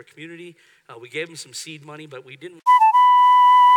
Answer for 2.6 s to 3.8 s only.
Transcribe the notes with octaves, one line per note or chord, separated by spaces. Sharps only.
B5
A5
B5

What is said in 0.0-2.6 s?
a community. Uh, we gave them some seed money, but we didn't